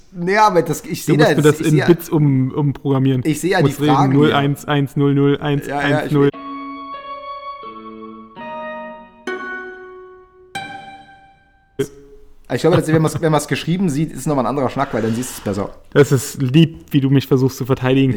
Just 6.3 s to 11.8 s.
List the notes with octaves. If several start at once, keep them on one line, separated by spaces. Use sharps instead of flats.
C#4 A#4 E5 C#6
C#5 D5
A2 A4
F#3 A#3 D#5 A#5
F#4
G5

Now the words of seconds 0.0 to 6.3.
ne, aber das, ich Du sehe musst da, mir das in Bits um, umprogrammieren. Ich sehe ja die Fragen reden, hier. 0, 1, 1, 0, 0, 1, ja, 1, ja, ich 0.